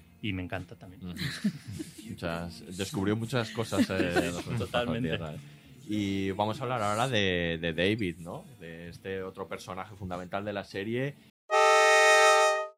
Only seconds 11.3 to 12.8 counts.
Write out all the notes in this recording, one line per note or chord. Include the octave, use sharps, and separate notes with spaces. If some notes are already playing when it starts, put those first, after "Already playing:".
G4 A4 D#5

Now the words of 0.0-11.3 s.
y me encanta también. Muchas, descubrió muchas cosas. eh, Totalmente. tierra, eh. Y vamos a hablar ahora de, de David, ¿no? De este otro personaje fundamental de la serie